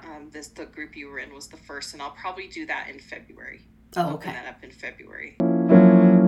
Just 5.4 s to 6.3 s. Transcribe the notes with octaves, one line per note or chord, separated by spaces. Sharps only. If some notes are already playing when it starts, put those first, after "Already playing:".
Already playing: F3 A#3 C#4 E4
F3 F#3 A#3 C#4 E4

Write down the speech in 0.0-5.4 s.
Um, this the group you were in was the first, and I'll probably do that in February. Oh, Open okay. that up in February.